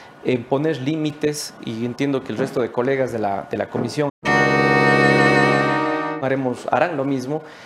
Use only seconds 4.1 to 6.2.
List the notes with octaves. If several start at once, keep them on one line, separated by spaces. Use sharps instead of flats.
C#2 D#3 D4 D#4 F#4